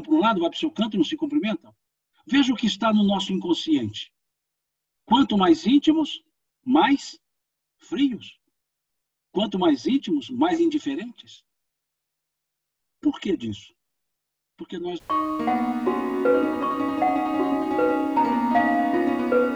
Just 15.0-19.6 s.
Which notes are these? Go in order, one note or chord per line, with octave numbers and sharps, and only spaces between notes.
D#4 C#6
A#3
B3 F#5
C#4 F#4
C#4 B4
D#4
C#4
D#4
C#4 C#6
D#4
C#4
D#4
C#4
D#4 F#5
C#4
D#4
C#4
D#4 F#4
C#4
D#4
C#4
D#4 B4
C#4
B3 A#5
A#3
B3
D#4
C#4 F5
B3 F4
C#4
B3
B4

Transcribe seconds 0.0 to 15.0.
para um lado, vai para o seu canto e não se cumprimentam? Veja o que está no nosso inconsciente. Quanto mais íntimos, mais frios. Quanto mais íntimos, mais indiferentes. Por que disso? porque nós